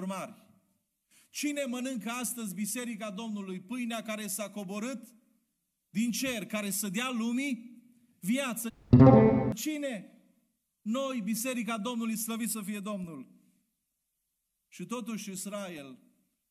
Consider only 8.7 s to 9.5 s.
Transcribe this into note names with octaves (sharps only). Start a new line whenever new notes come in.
B2
C3
C4
A3